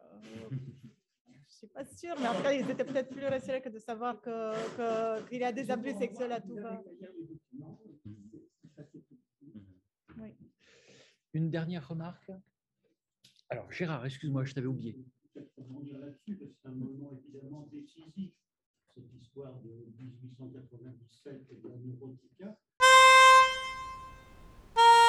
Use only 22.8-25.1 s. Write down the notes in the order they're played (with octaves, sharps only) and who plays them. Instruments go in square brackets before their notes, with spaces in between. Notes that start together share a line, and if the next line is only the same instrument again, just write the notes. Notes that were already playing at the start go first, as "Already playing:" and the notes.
[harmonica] C5
A#4